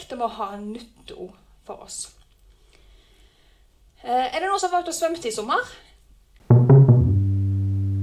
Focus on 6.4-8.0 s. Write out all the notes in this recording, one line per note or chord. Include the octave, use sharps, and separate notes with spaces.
B2
C#3
B2
E2
G2